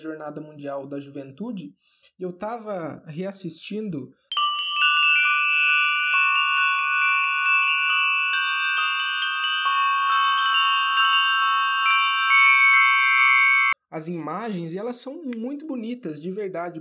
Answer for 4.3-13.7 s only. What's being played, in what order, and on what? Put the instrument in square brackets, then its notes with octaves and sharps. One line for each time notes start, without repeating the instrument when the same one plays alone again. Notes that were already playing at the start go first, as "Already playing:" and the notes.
[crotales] G7
D6 F#7
F#7
E7
F#6 F7
F7
E7
D7
D6 D#7
F#6
C#6 E7
F7
F#6 E7
D#7
C#6 D7
D#7
F#6 E7
F#7
F7
D#6 F#7
G6 F#7
D#6 G7
F#7
G6 G7
F#7
C#6
E6 G6
G7
F#7
C#6 F7
E6 G6 F7
F#7
F7
C#6
E6 G6 D7
C#6 C#7
D7
C#7
E6 G6 C7
D6 C#7
C7
C#7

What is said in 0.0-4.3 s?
Jornada Mundial da Juventude. E eu estava reassistindo